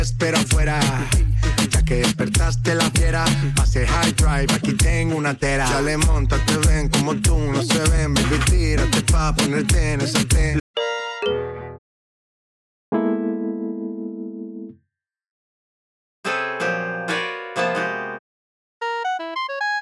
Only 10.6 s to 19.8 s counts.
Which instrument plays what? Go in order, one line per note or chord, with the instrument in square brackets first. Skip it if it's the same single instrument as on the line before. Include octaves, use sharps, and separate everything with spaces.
[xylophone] A#4 D5 [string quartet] F5 A#5 B5
[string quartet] E2 B2 [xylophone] G#4 B4
[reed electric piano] G#3 A#3 B3 E4 A4
[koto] C3 C4 C#4 G#4 A4 B4
A#2 F3 F#3 G4
F4 F#4 A#4 B4 C#5 D5
C3 F3 A#3 B3 A5
G#3 F#4 G4
[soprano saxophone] A#4
F#5
E4
C6
C#5
G#5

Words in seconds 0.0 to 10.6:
espero afuera. Ya que despertaste la fiera, hace high drive, aquí tengo una tera. Ya le monta, te ven como tú, no se ven, baby, tírate pa' ponerte en ese ten.